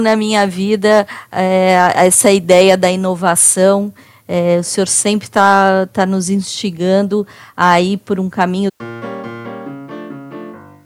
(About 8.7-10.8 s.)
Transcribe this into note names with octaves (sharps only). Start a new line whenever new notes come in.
A#2
G3 A#3 C#4
A#2
G3 A#3 C#4
C#3
F3 A3 D4
C#3
F3 A3 D4
G1